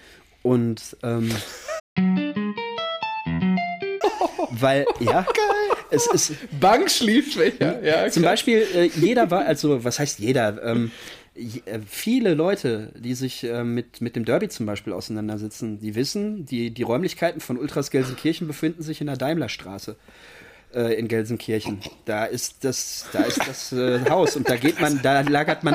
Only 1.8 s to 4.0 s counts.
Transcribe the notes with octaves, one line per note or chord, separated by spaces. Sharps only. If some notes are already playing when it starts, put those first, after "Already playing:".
F#3
D4
G#3
A#4
E5
A5
E2
F#3
F5
G4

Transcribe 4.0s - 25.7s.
weil, ja, es ist Bankschließfächer. Ja, zum klar. Beispiel, äh, jeder war, also was heißt jeder? Ähm, äh, viele Leute, die sich äh, mit, mit dem Derby zum Beispiel auseinandersetzen, die wissen, die, die Räumlichkeiten von Ultras Gelsenkirchen befinden sich in der Daimlerstraße äh, in Gelsenkirchen. Da ist das, da ist das äh, Haus und da geht man, da lagert man